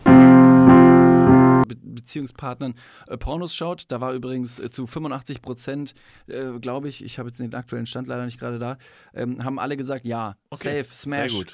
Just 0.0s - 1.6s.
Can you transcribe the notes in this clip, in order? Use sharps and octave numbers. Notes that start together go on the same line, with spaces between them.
C3 F3 C4 F4
C3 F3 C4 F4
C3 F3 C4 F4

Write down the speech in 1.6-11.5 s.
Be Beziehungspartnern äh, Pornos schaut. Da war übrigens äh, zu 85 Prozent, äh, glaube ich, ich habe jetzt den aktuellen Stand leider nicht gerade da, ähm, haben alle gesagt, ja, Okay, safe, smash.